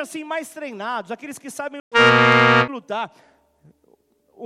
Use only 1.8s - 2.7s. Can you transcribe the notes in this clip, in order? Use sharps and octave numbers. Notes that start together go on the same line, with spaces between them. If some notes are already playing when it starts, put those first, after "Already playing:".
B2 A#3 A#4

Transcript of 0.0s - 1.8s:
assim mais treinados, aqueles que sabem